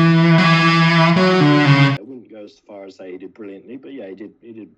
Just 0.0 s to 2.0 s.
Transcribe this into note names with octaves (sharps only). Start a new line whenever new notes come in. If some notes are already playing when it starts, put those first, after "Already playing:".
Already playing: E3
F#3
E3
F#3
D3
C#3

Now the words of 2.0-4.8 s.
I wouldn't go as far as say he did brilliantly, but yeah, he did. He did.